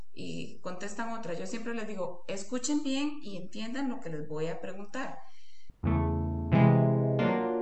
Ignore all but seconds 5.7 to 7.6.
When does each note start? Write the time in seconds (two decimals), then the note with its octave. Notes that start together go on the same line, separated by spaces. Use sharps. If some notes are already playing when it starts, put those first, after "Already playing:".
5.83 E2 C#3 E3 A3
6.52 C3 E3 G#3
7.19 F#3 A#3 D4 F4